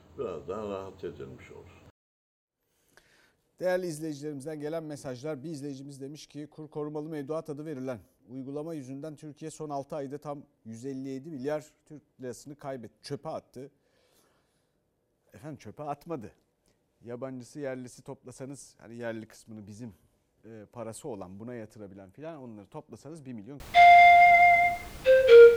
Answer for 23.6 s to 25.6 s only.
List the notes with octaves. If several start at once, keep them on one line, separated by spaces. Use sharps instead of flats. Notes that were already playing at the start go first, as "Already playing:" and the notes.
F5
C5
A#4